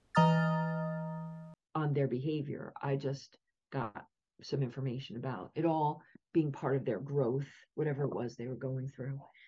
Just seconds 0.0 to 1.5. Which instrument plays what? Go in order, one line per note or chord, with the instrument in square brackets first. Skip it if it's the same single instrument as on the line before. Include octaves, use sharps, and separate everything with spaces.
[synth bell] E3 D#5 A#5 D#6 F6 A6